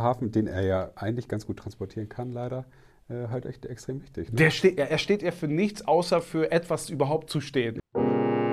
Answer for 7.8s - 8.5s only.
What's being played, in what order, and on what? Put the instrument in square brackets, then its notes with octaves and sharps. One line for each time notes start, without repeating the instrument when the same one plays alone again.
[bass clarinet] A#2 [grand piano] C#3 G#3 B3 G4 A#4